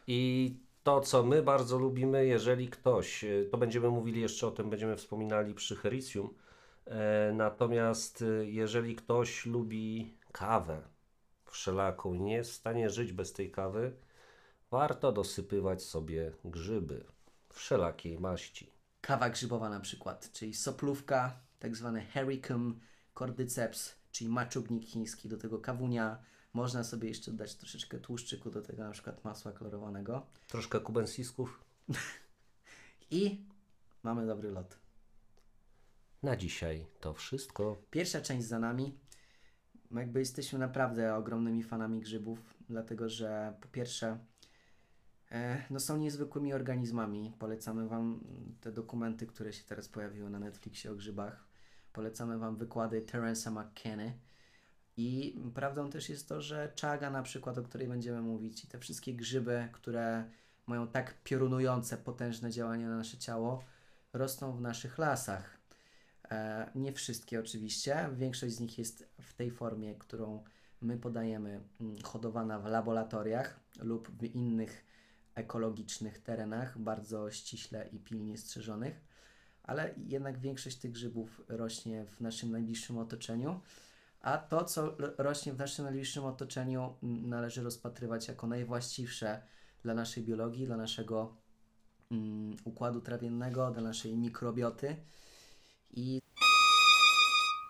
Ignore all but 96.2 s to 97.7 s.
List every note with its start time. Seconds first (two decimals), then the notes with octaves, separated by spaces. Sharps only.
96.39 D6 D#6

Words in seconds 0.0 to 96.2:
I to, co my bardzo lubimy, jeżeli ktoś, e, to będziemy mówili jeszcze o tym, będziemy wspominali przy Hericium, e, natomiast e, jeżeli ktoś lubi kawę wszelaką i nie jest w stanie żyć bez tej kawy, warto dosypywać sobie grzyby wszelakiej maści. Kawa grzybowa na przykład, czyli soplówka, tak zwany hericum cordyceps, czyli maczubnik chiński, do tego kawunia. Można sobie jeszcze dodać troszeczkę tłuszczyku, do tego na przykład masła klorowanego. Troszkę kubensisków. I mamy dobry lot. Na dzisiaj to wszystko. Pierwsza część za nami. Jakby jesteśmy naprawdę ogromnymi fanami grzybów, dlatego że po pierwsze e, no są niezwykłymi organizmami. Polecamy Wam te dokumenty, które się teraz pojawiły na Netflixie o grzybach. Polecamy Wam wykłady Terence'a McKenny. I prawdą też jest to, że czaga na przykład, o której będziemy mówić, i te wszystkie grzyby, które mają tak piorunujące, potężne działanie na nasze ciało, rosną w naszych lasach. E, nie wszystkie oczywiście, większość z nich jest w tej formie, którą my podajemy, mm, hodowana w laboratoriach lub w innych ekologicznych terenach, bardzo ściśle i pilnie strzeżonych, ale jednak większość tych grzybów rośnie w naszym najbliższym otoczeniu, a to, co ro- rośnie w naszym najbliższym otoczeniu, należy rozpatrywać jako najwłaściwsze dla naszej biologii, dla naszego mm, układu trawiennego, dla naszej mikrobioty. I